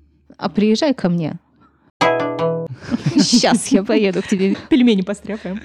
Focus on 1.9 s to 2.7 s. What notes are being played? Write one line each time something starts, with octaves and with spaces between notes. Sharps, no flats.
B2 E4 G#4
D4
E3